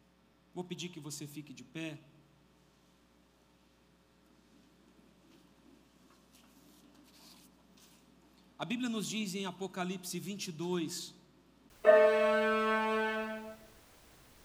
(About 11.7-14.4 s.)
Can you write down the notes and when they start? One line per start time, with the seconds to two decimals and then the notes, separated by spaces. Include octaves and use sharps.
11.85 A3 A4 D#5 E5